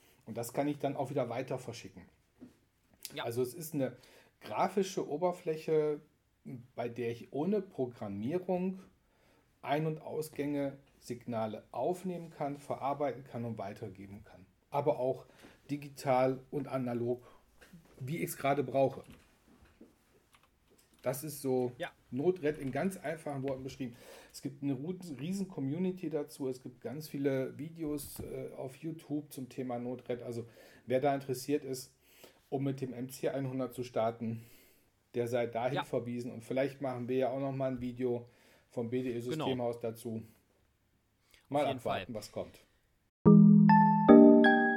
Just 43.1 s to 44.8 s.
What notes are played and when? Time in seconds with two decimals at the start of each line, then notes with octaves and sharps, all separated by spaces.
43.26 E3 G#3
43.69 A5
44.09 A#3 D4 G4 D#5
44.44 G5 G#6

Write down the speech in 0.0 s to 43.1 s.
Und das kann ich dann auch wieder weiter verschicken. Ja. Also es ist eine grafische Oberfläche, bei der ich ohne Programmierung Ein- und Ausgänge, Signale aufnehmen kann, verarbeiten kann und weitergeben kann. Aber auch digital und analog wie ich es gerade brauche. Das ist so ja. Notred in ganz einfachen Worten beschrieben. Es gibt eine riesen Community dazu. Es gibt ganz viele Videos äh, auf YouTube zum Thema Notred. Also wer da interessiert ist, um mit dem MC100 zu starten, der sei dahin ja. verwiesen. Und vielleicht machen wir ja auch noch mal ein Video vom BDE-Systemhaus genau. dazu. Mal abwarten, was kommt.